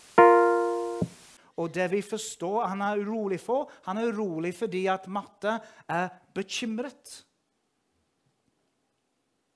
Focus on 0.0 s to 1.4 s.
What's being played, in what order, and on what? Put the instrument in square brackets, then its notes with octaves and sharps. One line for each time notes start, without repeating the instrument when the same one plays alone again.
[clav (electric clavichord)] F4 A#4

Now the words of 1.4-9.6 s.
Og det vi forstår han er urolig for, han er urolig fordi at Marte er bekymret.